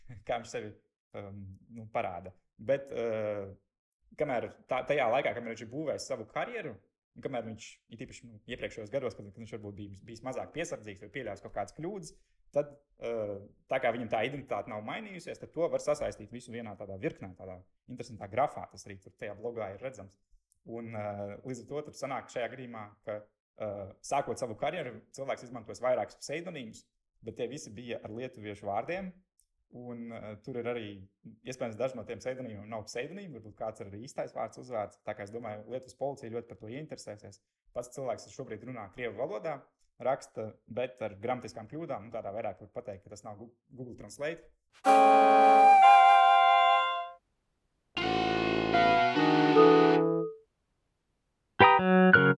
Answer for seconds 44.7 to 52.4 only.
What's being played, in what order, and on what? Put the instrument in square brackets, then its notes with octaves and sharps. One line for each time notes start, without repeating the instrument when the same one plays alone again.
[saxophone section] G#3 A3 C#4 [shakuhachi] G5
[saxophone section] C5 F5
[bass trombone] A1 [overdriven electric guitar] F4 F#5
[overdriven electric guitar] F#4 B4 [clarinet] F5
[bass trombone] D#3 [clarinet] D4 [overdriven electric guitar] F#4 G#4
[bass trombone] E3 [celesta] A4 D#6
[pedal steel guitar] G4 B4 G5 A#5 D#6
F#3
C#3 F#3 A#4 F6 F#6